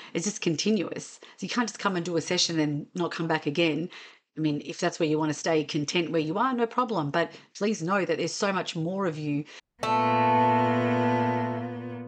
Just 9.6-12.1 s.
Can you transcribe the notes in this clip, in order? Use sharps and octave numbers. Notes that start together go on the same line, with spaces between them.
A#2 A3 B3